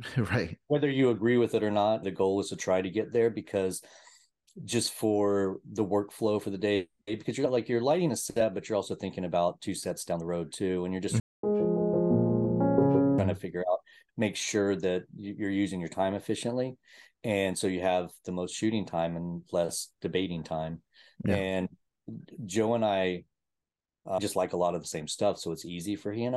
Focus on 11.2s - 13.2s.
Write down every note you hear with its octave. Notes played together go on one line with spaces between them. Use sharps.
G#3
F3
G#3
F3
A#2
G#3
F3
C#4
C#3
C#3